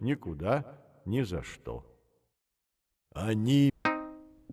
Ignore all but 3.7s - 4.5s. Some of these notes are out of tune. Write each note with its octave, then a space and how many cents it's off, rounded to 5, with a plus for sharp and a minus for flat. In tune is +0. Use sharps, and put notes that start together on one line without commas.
C4 +0 D#4 +0